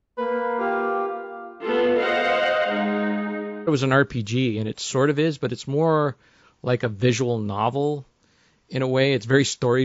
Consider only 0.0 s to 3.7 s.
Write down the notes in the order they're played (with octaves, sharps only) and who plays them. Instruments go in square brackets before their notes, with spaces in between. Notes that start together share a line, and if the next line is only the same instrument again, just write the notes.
[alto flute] A#3 [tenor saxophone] B4
[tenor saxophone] F4 [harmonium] G4 F5
[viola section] B3 F4 A4
C5 D#5 F5 F#5
G#3 D#4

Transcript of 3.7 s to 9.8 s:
it was an RPG, and it sort of is, but it's more like a visual novel in a way. It's very story